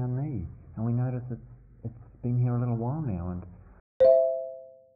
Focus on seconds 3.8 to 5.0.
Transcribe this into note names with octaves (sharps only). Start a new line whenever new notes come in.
C5 E5